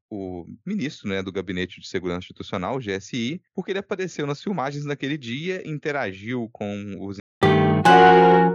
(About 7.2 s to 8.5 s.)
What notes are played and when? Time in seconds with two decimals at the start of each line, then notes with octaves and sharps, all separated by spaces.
7.43 G2 D#3 A3 G4
7.85 F3 C#4 F#4 A#4 C5 F#5 G#5